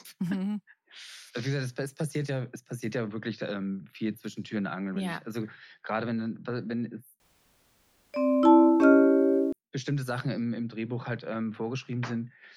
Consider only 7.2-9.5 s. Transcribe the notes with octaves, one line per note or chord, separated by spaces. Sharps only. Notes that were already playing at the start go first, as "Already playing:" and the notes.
C4 D5
E4 A5
C#4 G4 C#5 D#5 F6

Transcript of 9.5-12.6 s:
bestimmte Sachen im, im Drehbuch halt ähm, vorgeschrieben sind,